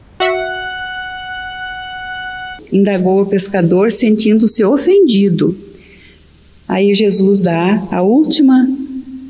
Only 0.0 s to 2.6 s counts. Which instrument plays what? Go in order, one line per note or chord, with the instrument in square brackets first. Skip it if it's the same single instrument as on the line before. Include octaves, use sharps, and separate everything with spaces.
[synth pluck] F#4 E5 [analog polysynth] F#5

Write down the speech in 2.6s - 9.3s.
Indagou o pescador, sentindo-se ofendido. Aí Jesus dá a última